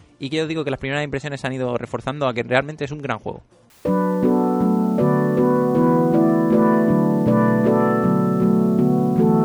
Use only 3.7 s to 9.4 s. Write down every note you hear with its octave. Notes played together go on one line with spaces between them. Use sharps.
F#3 D4 B4 D5
B3 D4 F#4 A4
F#3 A3 D4
D3 B3 F#4 B4 D5
B3 F#4 B4
E3 B3 E4 B4
A3 E4 D5
A3 F#4 B4 D5
D3 F#3 D4
B2 A3 D4 B4 D5
B3 F#4 A4 D5
D3 F#3 B3
F#3 A3 F#4
D3 B3 F#4
E3 A3 F#4 A4